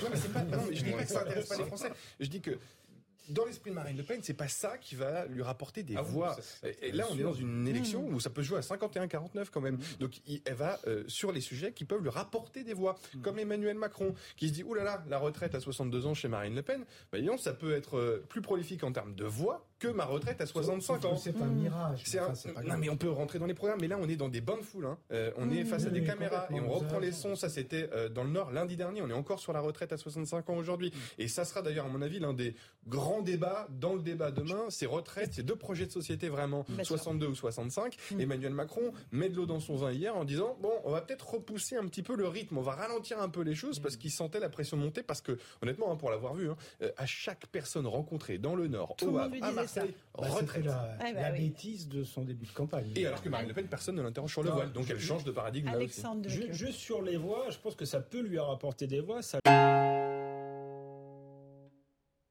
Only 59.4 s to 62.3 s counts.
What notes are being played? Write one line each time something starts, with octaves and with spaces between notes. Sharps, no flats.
C#3 G#4 F5 A5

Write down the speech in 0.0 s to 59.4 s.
Non, mais c'est pas, non, mais je dis pas que ça intéresse pas les Français. Je dis que dans l'esprit de Marine Le Pen, c'est pas ça qui va lui rapporter des ah voix. et là, on est dans une élection mmh. où ça peut jouer à 51-49 quand même. Mmh. Donc, elle va euh, sur les sujets qui peuvent lui rapporter des voix, mmh. comme Emmanuel Macron, qui se dit oulala, là là, la retraite à 62 ans chez Marine Le Pen, bah, disons, ça peut être euh, plus prolifique en termes de voix que ma retraite à 65 ans. C'est un mirage. non, mais on peut rentrer dans les programmes, mais là, on est dans des bains de foule. Hein. Euh, on est face à des caméras et on reprend les sons. Ça, c'était dans le Nord lundi dernier. On est encore sur la retraite à 65 ans aujourd'hui. Et ça sera d'ailleurs, à mon avis, l'un des grands débats dans le débat demain, c'est retraite, c'est deux projets de société vraiment, 62 ou 65. Mm. Emmanuel Macron met de l'eau dans son vin hier en disant bon, on va peut-être repousser un petit peu le rythme, on va ralentir un peu les choses parce qu'il sentait la pression monter. Parce que honnêtement, hein, pour l'avoir vu, hein, euh, à chaque personne rencontrée dans le Nord, au Havre, à Marseille, bah, retraite. La, ah, bah bêtise de son début de campagne. Et alors que Marine Le Pen, personne ne l'interroge sur le voile, donc elle change de paradigme. Alexandre Juste sur les voix, je pense que ça peut lui rapporter des voix, ça